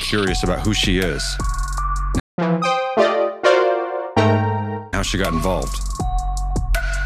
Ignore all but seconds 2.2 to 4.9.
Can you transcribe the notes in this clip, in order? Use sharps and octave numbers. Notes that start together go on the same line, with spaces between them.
E3 F3
C5 G5 D#6
A3 F4 G4 D5 D#5
F4 F#4 A#4 C5 D5 F5
G#2 A3 A#4 G5 A#5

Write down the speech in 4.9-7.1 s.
how she got involved.